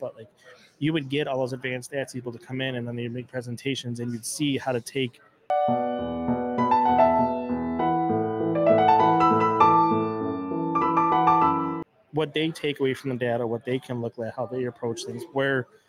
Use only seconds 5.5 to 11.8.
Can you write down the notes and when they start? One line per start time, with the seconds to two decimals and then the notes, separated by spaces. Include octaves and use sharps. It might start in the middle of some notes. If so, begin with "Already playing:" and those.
Already playing: D5 F#5
5.68 B2
5.99 E2
6.28 B2
6.58 B2 B5
6.71 A5
6.85 E2 F#5
6.98 E5 A5
7.19 B2
7.49 E2
7.79 E3 F#5 B5
8.09 A2
8.40 E3
8.55 D5
8.66 A2 E5
8.78 F#5
8.88 A5
8.99 E3 F#5 B5
9.20 B5 E6
9.30 A2
9.40 B5 E6
9.60 E3 A5 D6
9.91 A2
10.20 F#2
10.51 E3
10.75 D6
10.81 E3 B5 E6
10.97 A5 D6
11.11 E3 F#5 B5
11.27 A5 D6
11.41 F#2 B5 E6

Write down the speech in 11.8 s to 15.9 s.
what they take away from the data, what they can look at, how they approach things, where